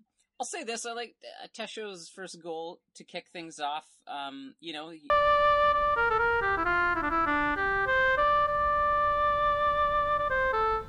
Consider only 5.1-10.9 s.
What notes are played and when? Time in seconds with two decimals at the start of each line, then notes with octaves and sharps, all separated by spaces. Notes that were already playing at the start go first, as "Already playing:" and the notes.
Already playing: D5
5.74 D5
5.96 A#4
6.10 A4
6.19 A#4
6.42 G4
6.57 E4
6.65 F4
6.95 E4
7.02 D4
7.10 E4
7.26 D4
7.57 G4
7.87 C5
8.17 D5
8.47 D5
10.19 D5
10.30 C5
10.53 A4